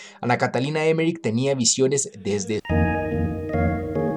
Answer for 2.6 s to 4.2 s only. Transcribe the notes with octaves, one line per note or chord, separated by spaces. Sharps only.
A#5
F2 D#3 A#3 D#5 G#5
F2 D#3 A#3
D#5
F2 D#3 A#3 C#5 F5
D#3 A#3 G#4 C#5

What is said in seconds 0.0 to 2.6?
Ana Catalina Emmerich tenía visiones desde